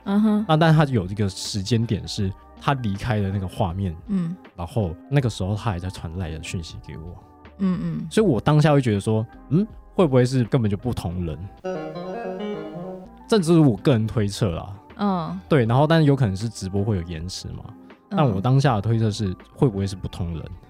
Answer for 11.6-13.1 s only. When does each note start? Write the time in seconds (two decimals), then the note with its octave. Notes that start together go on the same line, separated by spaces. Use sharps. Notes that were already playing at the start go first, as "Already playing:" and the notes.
11.65 F#3
11.75 D#3
11.95 F3
12.05 F#3
12.14 A#3
12.24 F#3
12.39 G#3
12.54 D#3
12.65 D#3
12.74 F3
12.84 F#3